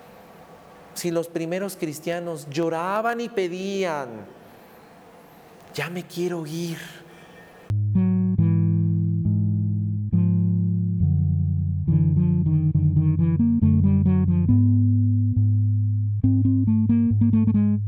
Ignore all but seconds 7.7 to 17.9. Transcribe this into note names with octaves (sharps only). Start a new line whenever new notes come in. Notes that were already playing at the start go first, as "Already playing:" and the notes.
Already playing: G#2
F#3
G#2 E3
G#2
G#2 F3
F#2 D3
F#2 D3 E3
F3
D#3
F#2 D3 D#3
D#3
E3
A#3
F#2 D3 A3
G3
F#3
F3
G#2 B3
G#2
G#2 C4
C4
A3
A#3
G#2
A#3
A3
A3
G#3